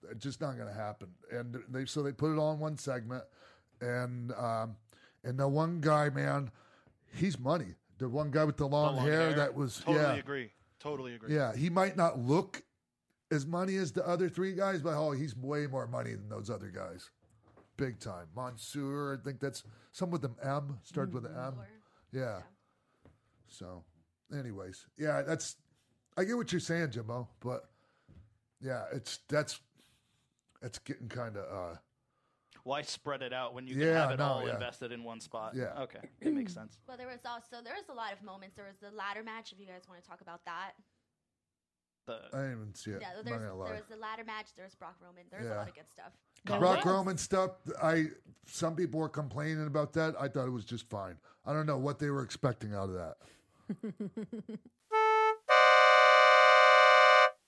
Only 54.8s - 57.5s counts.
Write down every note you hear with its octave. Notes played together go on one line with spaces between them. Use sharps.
A4
C5 D5 D#5 F#5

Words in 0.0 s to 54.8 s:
It's just not going to happen. And they so they put it all in one segment and um and the one guy, man, he's money. The one guy with the long, Long hair, that was totally yeah. agree. Totally agree. Yeah, he might not look as money as the other three guys, but oh, he's way more money than those other guys. Big time. Mansoor, I think that's some with an M, started with an M. Or- Yeah. So, anyways, yeah, that's I get what you're saying, Jimbo, but yeah, it's that's it's getting kind of uh why spread it out when you Yeah, can have it no, all yeah. invested in one spot? Yeah. Okay, it makes sense. Well, there was also there was a lot of moments. There was the ladder match. If you guys want to talk about that, The I didn't even see it. yeah, I'm there's not gonna lie. there was the ladder match. There was Brock Roman. There was Yeah. a lot of good stuff. Brock Roman stuff. I some people were complaining about that. I thought it was just fine. I don't know what they were expecting out of that.